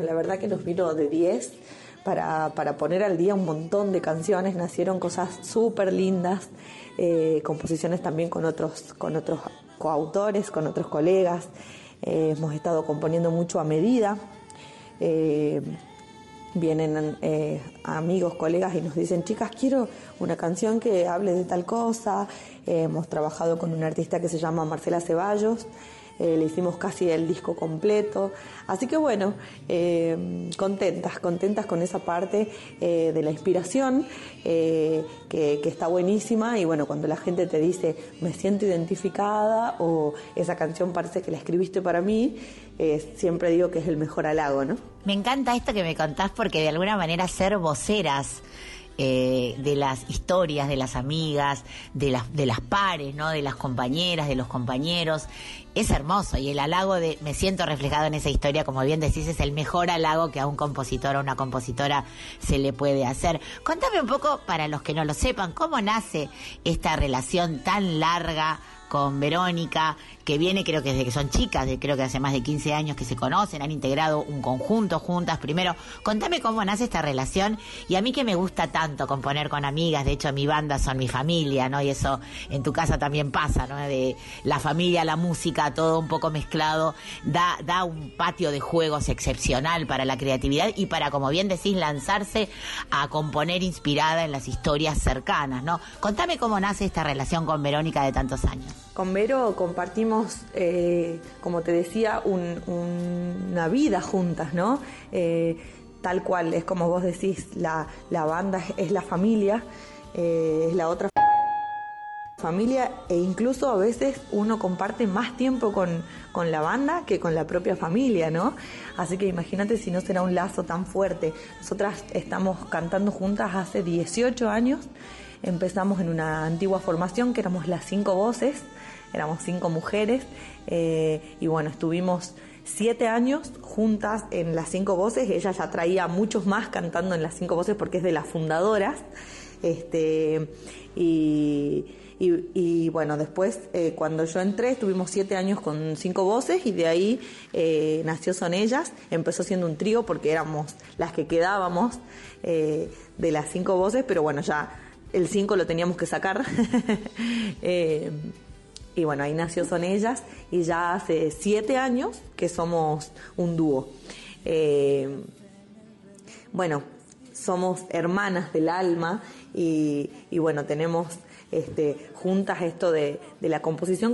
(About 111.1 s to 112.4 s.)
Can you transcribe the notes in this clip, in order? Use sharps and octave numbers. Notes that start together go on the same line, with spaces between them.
G#5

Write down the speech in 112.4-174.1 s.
familia e incluso a veces uno comparte más tiempo con, con la banda que con la propia familia, ¿no? Así que imagínate si no será un lazo tan fuerte. Nosotras estamos cantando juntas hace 18 años, empezamos en una antigua formación que éramos las cinco voces, éramos cinco mujeres eh, y bueno, estuvimos siete años juntas en las cinco voces, ella ya traía muchos más cantando en las cinco voces porque es de las fundadoras, este, y, y, bueno, después eh, cuando yo entré estuvimos siete años con cinco voces y de ahí eh, nació Son Ellas, empezó siendo un trío porque éramos las que quedábamos de las cinco voces, pero bueno, ya el cinco lo teníamos que sacar. y bueno, ahí nació Son Ellas y ya hace siete años que somos un dúo. Eh, bueno, somos hermanas del alma y, bueno, tenemos este, juntas esto de, de, la composición